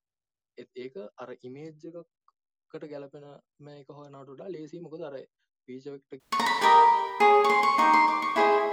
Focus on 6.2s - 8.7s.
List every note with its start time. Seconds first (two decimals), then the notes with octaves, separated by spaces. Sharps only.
6.32 C#6
6.40 A#5
6.46 B5
6.61 G4 A#4 D#5 B5
7.20 G#4 C#5
7.44 C#6
7.50 C6
7.63 C#6
7.78 D#4 G4 C5 C#6
7.93 C6
8.08 D6
8.22 C#6
8.36 E4 G#4 C5 D#5 B5